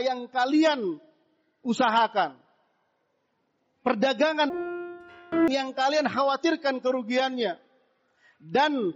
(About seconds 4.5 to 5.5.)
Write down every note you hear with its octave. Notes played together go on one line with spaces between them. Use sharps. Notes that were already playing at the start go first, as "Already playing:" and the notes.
Already playing: F4
E4